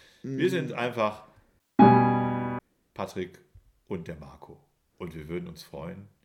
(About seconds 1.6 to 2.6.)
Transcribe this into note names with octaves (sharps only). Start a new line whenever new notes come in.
B2 G3 G#5